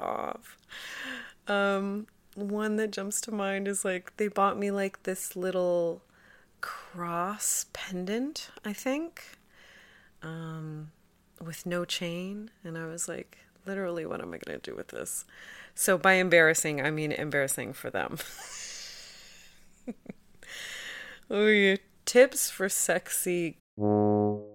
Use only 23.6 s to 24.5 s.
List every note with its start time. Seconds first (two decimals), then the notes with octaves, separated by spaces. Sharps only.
23.79 G#2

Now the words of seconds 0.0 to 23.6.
off. Um, one that jumps to mind is like they bought me like this little cross pendant, I think, um, with no chain. And I was like, literally, what am I going to do with this? So by embarrassing, I mean embarrassing for them. oh, tips for sexy